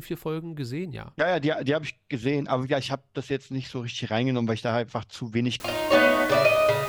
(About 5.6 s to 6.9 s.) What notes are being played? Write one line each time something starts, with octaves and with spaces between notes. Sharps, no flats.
D#4 F4
A3 B3 D#4 C#5
C#3 D5 E5
D#5
C#3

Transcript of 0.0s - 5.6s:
vier Folgen gesehen, ja? Ja, ja, die, die habe ich gesehen, aber ja, ich habe das jetzt nicht so richtig reingenommen, weil ich da einfach zu wenig